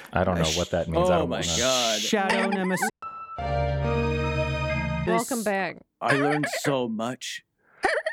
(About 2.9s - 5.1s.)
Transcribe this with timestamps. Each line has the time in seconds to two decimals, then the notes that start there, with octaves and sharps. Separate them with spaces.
3.02 E6
3.38 D2 C#3 G4 A#4 D5 F5
3.84 A#3 D#4 D#5 D#6
4.24 C3
4.70 E3 A3